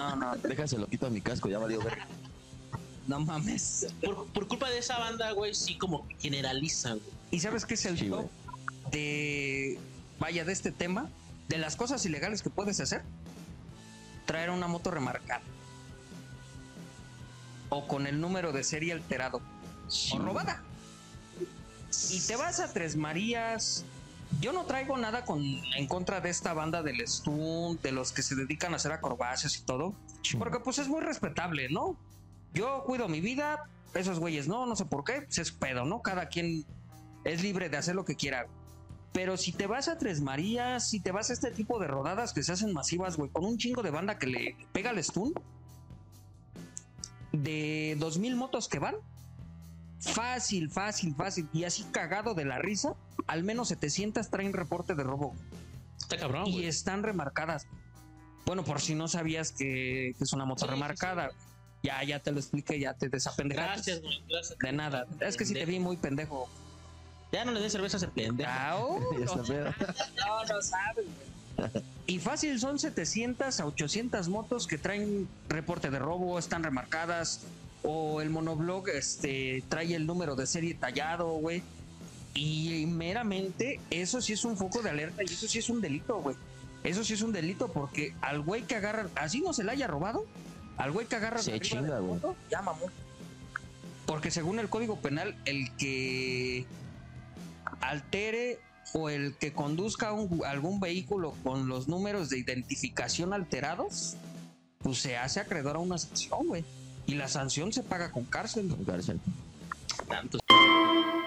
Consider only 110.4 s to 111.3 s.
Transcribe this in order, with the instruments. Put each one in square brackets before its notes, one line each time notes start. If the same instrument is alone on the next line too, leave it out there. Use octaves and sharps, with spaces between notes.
[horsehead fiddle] E4 [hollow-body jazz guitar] C6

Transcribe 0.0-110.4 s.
No, no, Déjaselo, quito a mi casco, ya valió ver. No mames. Por, por culpa de esa banda, güey, sí como generalizan, güey. ¿Y sabes qué es el Sí, de, vaya, de este tema? De las cosas ilegales que puedes hacer. Traer una moto remarcada. O con el número de serie alterado. O robada. Y te vas a Tres Marías. Yo no traigo nada con, en contra de esta banda del Stun, de los que se dedican a hacer acrobacias y todo. Porque pues es muy respetable, ¿no? Yo cuido mi vida, esos güeyes no, no sé por qué, pues es pedo, ¿no? Cada quien es libre de hacer lo que quiera. Pero si te vas a Tres Marías, si te vas a este tipo de rodadas que se hacen masivas, güey, con un chingo de banda que le pega el stun, de 2000 motos que van, fácil, fácil, fácil, y así cagado de la risa, al menos 700 traen reporte de robo. Está cabrón, y están remarcadas. Bueno, por si no sabías que, que es una moto Sí, remarcada. Ya, ya te lo expliqué, ya te desapendejaste. Gracias, güey. Gracias. De nada. Es que si te vi muy pendejo. Ya no le den cerveza a ese pendejo. Au, no, no, no sabes. güey. Y fácil son 700 a 800 motos que traen reporte de robo, están remarcadas. O el monoblog este, trae el número de serie tallado, güey. Y meramente eso sí es un foco de alerta y eso sí es un delito, güey. Eso sí es un delito porque al güey que agarran, así no se le haya robado, al güey que agarran Se chinga, güey. ya mamó. Porque según el Código Penal, el que altere o el que conduzca un- algún vehículo con los números de identificación alterados, pues se hace acreedor a una sanción, güey. Y la sanción se paga con cárcel. Cárcel. Tanto,